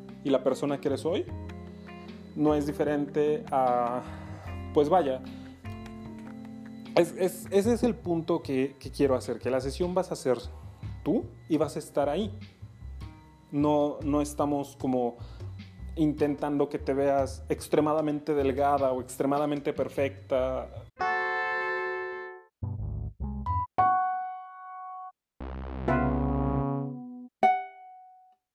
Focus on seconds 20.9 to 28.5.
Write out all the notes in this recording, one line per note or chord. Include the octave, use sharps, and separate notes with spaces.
F#4 A4 C5
G2 B2
G#1 D2
C2 C3 G#3
E2 G2 B5
F#5 C#6
C2
C#3 B3 F4 B4 E5
F#5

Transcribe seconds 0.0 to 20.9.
y la persona que eres hoy. No es diferente a, pues vaya, ese es el punto que, quiero hacer, que la sesión vas a ser tú y vas a estar ahí. No, no estamos como intentando que te veas extremadamente delgada o extremadamente perfecta.